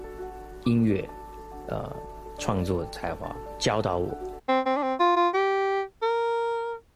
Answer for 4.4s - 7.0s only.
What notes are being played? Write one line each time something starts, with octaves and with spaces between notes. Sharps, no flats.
C4
C4
D4
C4
F4
F4
G4
A#4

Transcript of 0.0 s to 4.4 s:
音乐呃创作才华，教导我